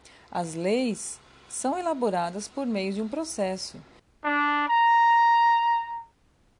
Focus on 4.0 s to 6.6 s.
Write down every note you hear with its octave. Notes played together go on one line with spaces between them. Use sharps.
D4
A#5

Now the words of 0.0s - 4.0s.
As leis são elaboradas por meio de um processo